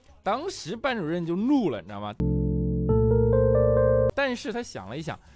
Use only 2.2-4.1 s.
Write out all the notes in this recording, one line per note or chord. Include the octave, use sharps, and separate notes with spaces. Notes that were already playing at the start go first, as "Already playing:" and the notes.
Already playing: C2 C3 F3 A3 D4 A4
C2 A#2 A3 A4
A#4
C5
D5
C5